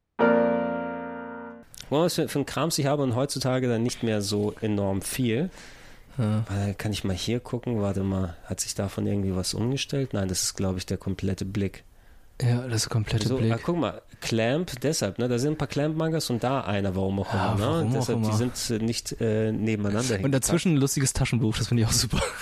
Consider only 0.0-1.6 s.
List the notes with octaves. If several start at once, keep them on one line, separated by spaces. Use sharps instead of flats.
F2 A#3 A#4 D5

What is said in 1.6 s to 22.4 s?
Boah, was für, für ein Krams ich habe und heutzutage dann nicht mehr so enorm viel. Ja. Kann ich mal hier gucken? Warte mal, hat sich davon irgendwie was umgestellt? Nein, das ist, glaube ich, der komplette Blick. Ja, das komplette So, Blick. ah, guck mal, Clamp, deshalb, ne? Da sind ein paar Clamp-Mangas und da einer, warum auch Ja, immer, ne? warum auch deshalb, die immer. sind äh, nicht äh, nebeneinander Und dazwischen ein lustiges Taschenbuch, das finde ich auch super.